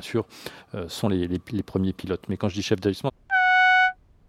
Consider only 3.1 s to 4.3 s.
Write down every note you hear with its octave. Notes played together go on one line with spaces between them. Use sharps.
F#5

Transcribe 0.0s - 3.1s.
sûr, sont les, premiers pilotes. Mais quand je dis chef d'établissement,